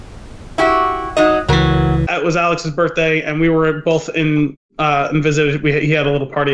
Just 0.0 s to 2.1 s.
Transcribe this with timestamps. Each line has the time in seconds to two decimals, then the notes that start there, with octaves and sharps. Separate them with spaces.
0.58 E4 F#4 G4
1.17 F#3 D#4 D#5
1.48 C#2 E3 F#3 A#4